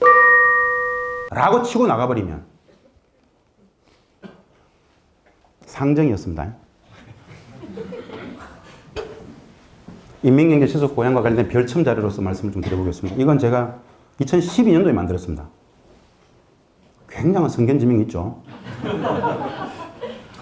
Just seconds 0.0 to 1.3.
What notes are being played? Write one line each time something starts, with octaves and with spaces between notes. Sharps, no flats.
B4 D6 A#6